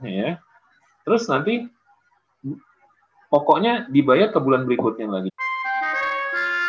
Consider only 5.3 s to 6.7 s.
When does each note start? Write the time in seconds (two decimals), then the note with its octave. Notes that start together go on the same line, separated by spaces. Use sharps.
5.40 C6
5.65 G5
5.82 D#4
5.94 C#5
6.34 F4